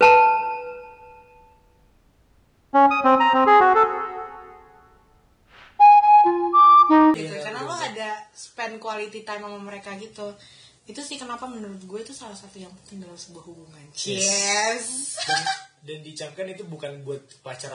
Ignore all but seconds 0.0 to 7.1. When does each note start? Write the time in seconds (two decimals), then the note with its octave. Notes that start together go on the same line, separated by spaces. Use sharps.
0.01 B4 A5 A#5
2.74 C#4
2.91 D#6
3.04 C4
3.20 A#5
3.34 C4
3.47 G#4
3.60 F#4
3.75 A4
5.80 G#5
6.02 G#5
6.25 F4
6.53 D6
6.89 D#4